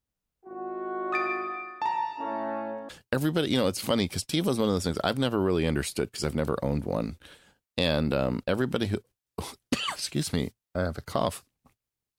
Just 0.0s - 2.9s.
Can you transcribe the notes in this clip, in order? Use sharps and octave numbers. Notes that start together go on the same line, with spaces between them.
G#1 F4 F#4
D#6 A6 D7
A5 A#5
A2 A3 C#4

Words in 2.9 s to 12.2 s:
everybody, you know, it's funny because TiVo is one of those things I've never really understood because I've never owned one, and um, everybody who, excuse me, I have a cough.